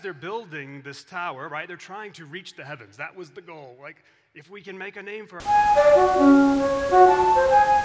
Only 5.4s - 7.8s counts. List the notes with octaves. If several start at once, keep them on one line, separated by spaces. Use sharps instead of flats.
G#5
D5
F#4
C#4
C#5
F#4
A5
C5
G#5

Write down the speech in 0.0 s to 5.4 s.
they're building this tower, right, they're trying to reach the heavens. That was the goal. Like, if we can make a name for